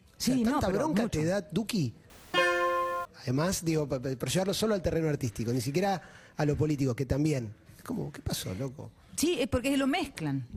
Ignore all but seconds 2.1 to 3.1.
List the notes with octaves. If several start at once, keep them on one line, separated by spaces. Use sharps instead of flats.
F4 C5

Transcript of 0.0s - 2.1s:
sea, Sí, no, tanta bronca mucho. te da Duki.